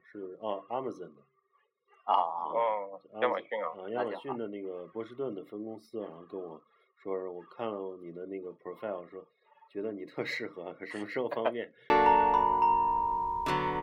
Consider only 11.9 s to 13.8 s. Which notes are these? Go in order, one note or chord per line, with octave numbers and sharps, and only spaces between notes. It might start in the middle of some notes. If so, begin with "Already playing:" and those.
Already playing: F#3 A#3 D4 F#4 A4
A#5
B5
A#5
D3 F#3 B3